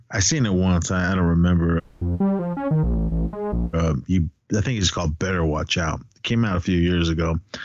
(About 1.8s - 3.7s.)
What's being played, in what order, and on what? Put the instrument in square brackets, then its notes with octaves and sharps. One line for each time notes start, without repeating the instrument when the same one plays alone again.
[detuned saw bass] F2
G3
F3
C#4
D#3
A#1
A1
A1
G#3
A#1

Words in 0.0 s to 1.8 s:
I seen it once. I, I don't remember.